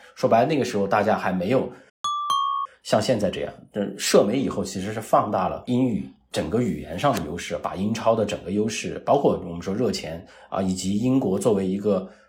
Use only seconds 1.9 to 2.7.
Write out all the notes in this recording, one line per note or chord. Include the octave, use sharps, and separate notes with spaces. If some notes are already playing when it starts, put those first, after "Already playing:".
D6
C#6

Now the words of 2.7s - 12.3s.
像现在这样。但社媒以后其实是放大了英语整个语言上的优势，把英超的整个优势，包括我们说热钱啊，以及英国作为一个